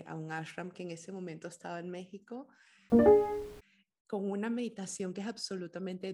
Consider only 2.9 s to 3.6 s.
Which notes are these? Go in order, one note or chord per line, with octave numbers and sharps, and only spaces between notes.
A#3
D5
G#4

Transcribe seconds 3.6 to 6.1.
con una meditación que es absolutamente